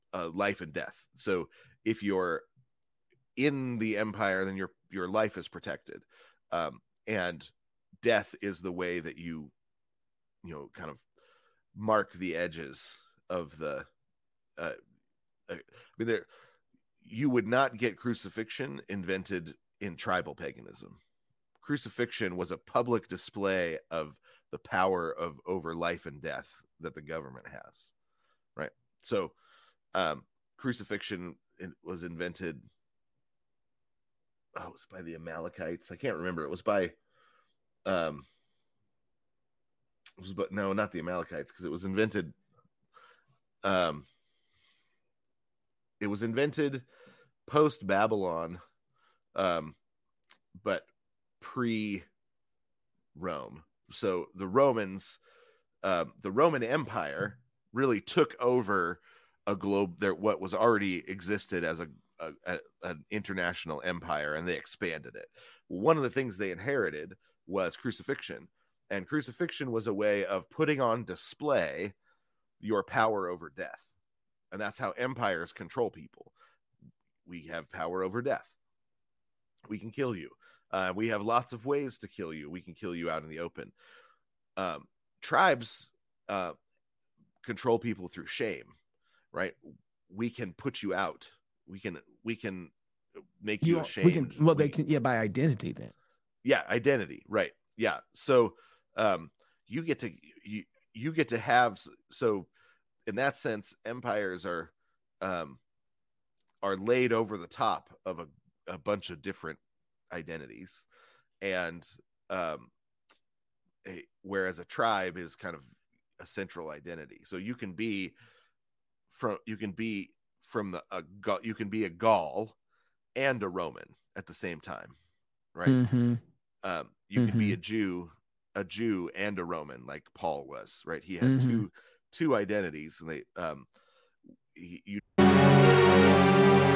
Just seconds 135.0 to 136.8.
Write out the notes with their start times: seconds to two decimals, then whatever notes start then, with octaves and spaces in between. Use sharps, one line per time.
135.18 F#2 C#3 G3 F#4
135.63 A#4
136.06 F#2 C#3 G3 G4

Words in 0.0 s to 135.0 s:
uh, life and death. So if you're in the empire then your your life is protected. Um and death is the way that you you know kind of mark the edges of the uh, uh, i mean there you would not get crucifixion invented in tribal paganism. Crucifixion was a public display of the power of over life and death that the government has right? So um crucifixion was invented oh it was by the amalekites i can't remember it was by um it was but no not the amalekites because it was invented um it was invented post babylon um but pre Rome. So the Romans, uh, the Roman Empire really took over a globe there what was already existed as a, a, a, an international empire and they expanded it. One of the things they inherited was crucifixion, and crucifixion was a way of putting on display your power over death, and that's how empires control people. We have power over death. We can kill you. Uh, we have lots of ways to kill you. We can kill you out in the open. Um, tribes uh, control people through shame, right? We can put you out. We can we can make you, you ashamed. We can well, we, they can yeah by identity then. Yeah, identity, right? Yeah. So um, you get to you you get to have so in that sense, empires are um, are laid over the top of a, a bunch of different identities and um a, whereas a tribe is kind of a central identity so you can be from you can be from the a you can be a gaul and a roman at the same time right mm-hmm. um you mm-hmm. can be a jew a jew and a roman like paul was right he had mm-hmm. two two identities and they um you